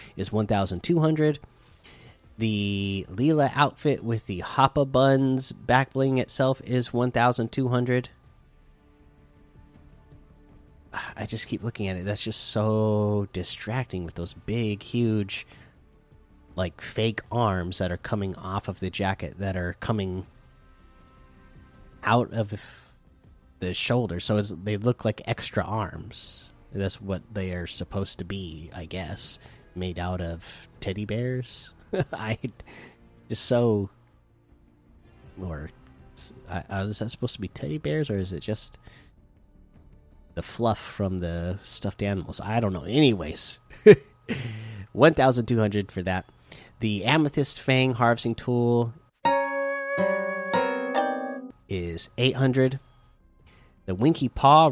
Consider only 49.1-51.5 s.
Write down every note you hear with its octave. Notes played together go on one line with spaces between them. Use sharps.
C#4 C#5 A#5
F#3 G3
B3 C4 A#4
D#3 D5 G5